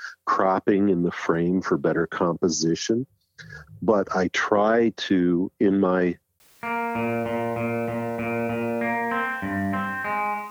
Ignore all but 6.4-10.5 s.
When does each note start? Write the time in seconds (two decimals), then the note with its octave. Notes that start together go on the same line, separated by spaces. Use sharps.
6.63 A#3
6.95 A#2
7.26 A#2
7.56 A#2
7.88 A#2
8.19 A#2
8.49 A#2
8.81 A#3
9.11 C4
9.42 G2
9.73 C4
10.04 G#3